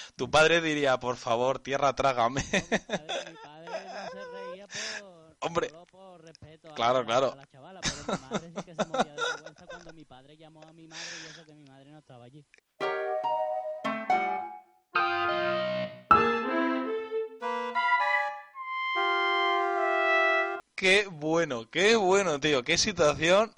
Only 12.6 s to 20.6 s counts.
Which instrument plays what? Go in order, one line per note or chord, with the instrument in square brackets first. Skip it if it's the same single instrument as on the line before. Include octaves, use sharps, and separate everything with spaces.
[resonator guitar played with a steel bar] G4 A#4 C#5 [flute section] D#5 F#5
[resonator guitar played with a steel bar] A#5
A3 C4
[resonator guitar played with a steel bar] A2 G3 F#5 [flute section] F4 G#5
[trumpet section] F4 [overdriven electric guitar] A4 G5 [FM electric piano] D#6 F6 G6
[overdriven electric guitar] B1 D#5
[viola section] A#3 G#4 A5 [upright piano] E6
[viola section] C4 E4
A4
[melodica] A#3 B4
[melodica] F5 [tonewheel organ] B5
[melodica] D5 G#5
[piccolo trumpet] C6
[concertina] F4 G4
[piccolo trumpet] E5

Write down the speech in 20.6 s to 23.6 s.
Qué bueno, qué bueno, tío. Qué situación.